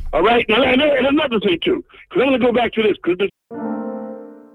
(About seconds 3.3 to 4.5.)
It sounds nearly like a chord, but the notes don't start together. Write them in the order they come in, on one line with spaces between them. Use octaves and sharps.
A#3 D4 A3 A#4 C4